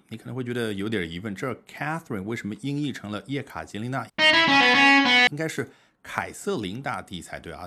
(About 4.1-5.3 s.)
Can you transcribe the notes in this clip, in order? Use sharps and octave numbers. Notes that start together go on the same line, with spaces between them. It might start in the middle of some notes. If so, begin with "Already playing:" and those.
D#4
E4
C#4
B3
C#4
B3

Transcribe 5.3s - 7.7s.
应该是凯瑟琳大帝才对啊。